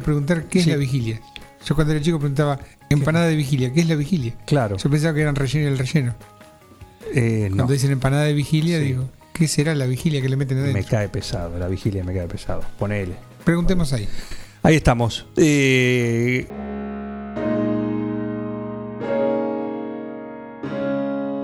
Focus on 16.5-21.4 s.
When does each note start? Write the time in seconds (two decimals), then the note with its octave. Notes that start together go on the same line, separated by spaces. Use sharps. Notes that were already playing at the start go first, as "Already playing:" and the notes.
Already playing: C#2 C#3 G#3 F#4
17.36 A#2 G#3 D#4
19.00 C#3 A#3 D#4 G#4 C#5
20.63 C#3 G#3 C#4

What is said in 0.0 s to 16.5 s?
preguntar qué Sí. es la vigilia. Yo cuando era chico preguntaba, empanada de vigilia, ¿qué es la vigilia? Claro. Yo pensaba que eran relleno y el relleno. eh, no, Cuando dicen empanada de vigilia, Sí. digo, ¿qué será la vigilia que le meten adentro? me cae pesado. La vigilia me cae pesado. Ponele. Preguntemos ahí. Ahí estamos. Eh,